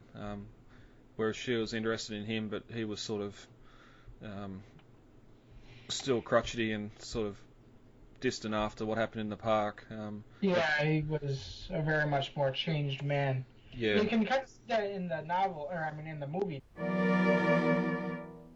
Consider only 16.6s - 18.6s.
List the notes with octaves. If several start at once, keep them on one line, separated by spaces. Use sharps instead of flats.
E3 F#3 B3 A#4 D5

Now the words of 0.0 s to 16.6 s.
Um, whereas she was interested in him, but he was sort of um, still crotchety and sort of distant after what happened in the park. Um, yeah, he was a very much more changed man. yeah. You can kind of see that in the novel, or I mean, in the movie